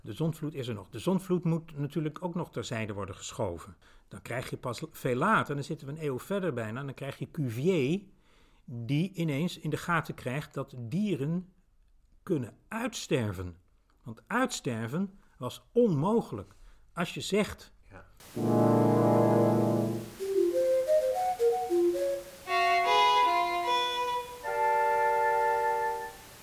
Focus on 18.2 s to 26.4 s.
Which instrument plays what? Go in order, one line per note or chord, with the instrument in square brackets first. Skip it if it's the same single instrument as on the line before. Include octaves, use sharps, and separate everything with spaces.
[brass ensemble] A#2 D3 E3 G#3
[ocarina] G4
F4
C5
D#5
C5
F#5
A#4
F#5
F4
C#5
[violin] F#4 F5
G#4 B4
F4
B4
[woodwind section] G4 A#4 D5 F5 A5